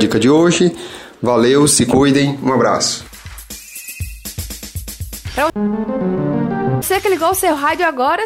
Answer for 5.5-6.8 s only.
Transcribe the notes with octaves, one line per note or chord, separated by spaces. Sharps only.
G#3
A3
C4
F#3
D3
A#3
G4
C3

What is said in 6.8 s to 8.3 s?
você que ligou o seu rádio agora,